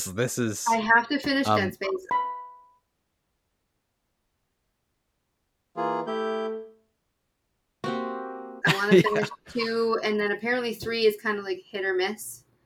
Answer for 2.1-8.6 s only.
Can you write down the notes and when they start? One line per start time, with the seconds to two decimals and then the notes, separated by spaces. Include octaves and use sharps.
2.11 B5
5.77 E3 A#3 F4 G#4
6.07 A3 E4 G4 G6
7.84 A#3 C4 F#4 G4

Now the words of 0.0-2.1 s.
This is I have to finish Um, Dead Space.